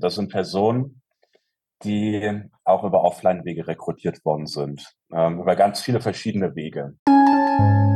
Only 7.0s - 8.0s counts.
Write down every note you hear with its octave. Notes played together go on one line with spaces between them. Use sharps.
C#4 G#5
A5
C#4
G#5
G#2